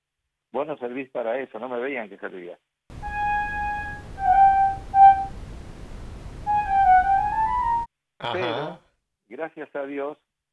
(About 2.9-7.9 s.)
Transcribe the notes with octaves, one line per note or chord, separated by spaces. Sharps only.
G#5
G5
F#5
G5
G5
G#5
G5
F#5
G5
G#5
A5
B5
A#5